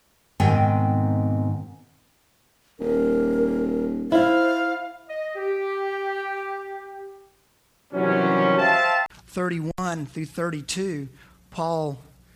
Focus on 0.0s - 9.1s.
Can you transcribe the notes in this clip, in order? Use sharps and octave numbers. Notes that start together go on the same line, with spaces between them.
G#2 B2 D#3 C4 G5 G#5
D#1 A#4
E4 C5 F5
D#5
G4
C3 D#3 E3 F#3 G3 C#4
C5 E5 F5 G5 A5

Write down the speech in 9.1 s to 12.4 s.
31 through 32. Paul